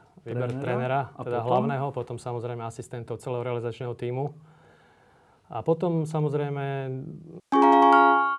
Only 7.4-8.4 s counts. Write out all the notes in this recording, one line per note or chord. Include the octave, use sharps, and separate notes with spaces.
C#4 F4 G#4 G#5 C#6
F5 A#5
F5 A#5
G#5 C#6
C#6 F6